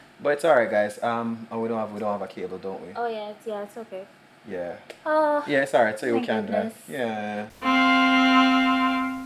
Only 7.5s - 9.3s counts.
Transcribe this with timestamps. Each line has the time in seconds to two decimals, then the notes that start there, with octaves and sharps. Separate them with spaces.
7.63 C4 F5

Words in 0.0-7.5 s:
But it's alright, guys. Um, and we don't have we don't have a cable, don't we? Oh yeah, it's, yeah, it's okay. Yeah. Oh. Yeah, it's alright. So you can that. Yeah.